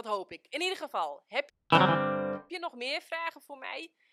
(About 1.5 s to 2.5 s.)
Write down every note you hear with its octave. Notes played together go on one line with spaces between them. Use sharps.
G2 D3 E3 G3 C4
F#3
E3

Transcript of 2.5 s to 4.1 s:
je nog meer vragen voor mij?